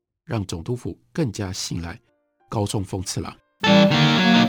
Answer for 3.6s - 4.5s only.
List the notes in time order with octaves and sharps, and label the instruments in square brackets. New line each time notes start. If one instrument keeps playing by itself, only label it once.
[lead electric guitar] E3 A4 [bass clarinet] G3
[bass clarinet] D3 [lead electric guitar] D#3 A#3
[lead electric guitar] F#3 [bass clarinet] A#3
[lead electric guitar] F#3 D#4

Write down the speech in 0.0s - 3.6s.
让总督府更加信赖高中丰次郎。